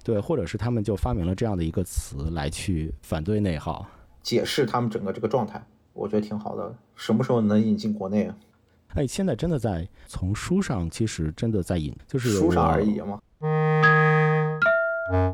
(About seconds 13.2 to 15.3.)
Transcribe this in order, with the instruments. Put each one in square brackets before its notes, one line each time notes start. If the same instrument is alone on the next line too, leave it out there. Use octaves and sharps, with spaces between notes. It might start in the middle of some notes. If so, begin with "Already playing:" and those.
[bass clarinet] D#3
[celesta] D#6 G#6
E5 F6
[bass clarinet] F#2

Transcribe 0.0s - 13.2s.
对，或者是他们就发明了这样的一个词来去反对内耗，解释他们整个这个状态，我觉得挺好的。什么时候能引进国内啊？哎，现在真的在从书上，其实真的在引，就是书上而已嘛。